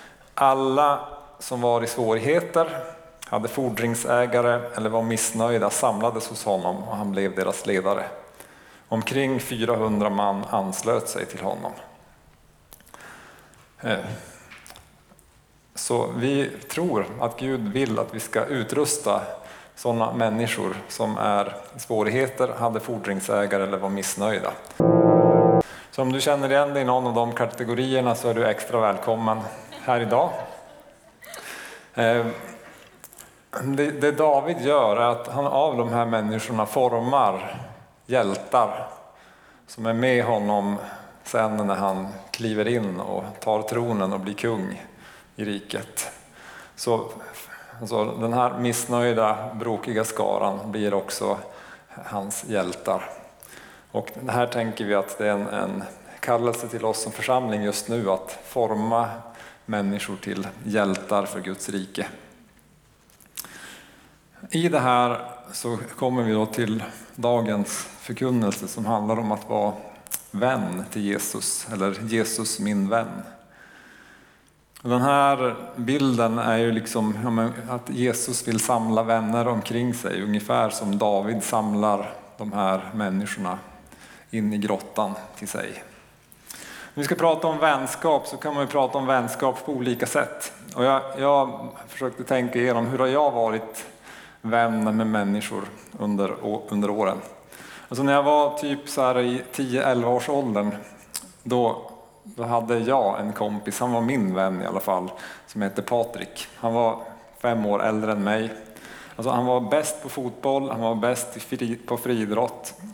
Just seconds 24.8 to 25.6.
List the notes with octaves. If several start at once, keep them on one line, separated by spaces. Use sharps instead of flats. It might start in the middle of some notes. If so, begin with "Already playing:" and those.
Already playing: A#1 A2 E3
D#4